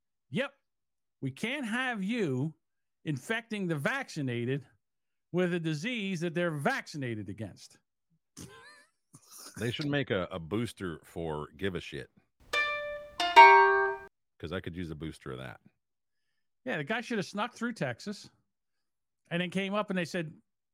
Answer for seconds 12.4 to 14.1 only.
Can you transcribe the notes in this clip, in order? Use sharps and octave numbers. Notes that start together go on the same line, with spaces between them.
D5
F4
G4 E5 A#5 C#6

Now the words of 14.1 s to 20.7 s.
because I could use a booster of that. Yeah, the guy should have snuck through Texas and then came up and they said,